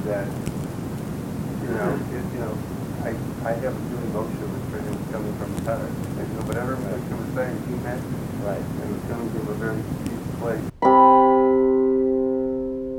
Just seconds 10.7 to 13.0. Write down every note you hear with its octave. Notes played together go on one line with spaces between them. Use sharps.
C3 B5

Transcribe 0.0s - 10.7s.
that, you know, mm-hmm. it, you know, I, I have a feeling Moshe was pretty was coming from his heart. And, know, whatever Moshe was saying, he meant. Right. And it was coming from a very deep place